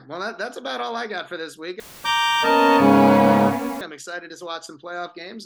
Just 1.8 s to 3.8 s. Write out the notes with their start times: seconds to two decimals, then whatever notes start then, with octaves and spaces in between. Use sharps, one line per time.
2.05 A#5 D6 G6
2.43 A#3 B3 C#4 A#4 D#5 A5
2.80 G#2 C#3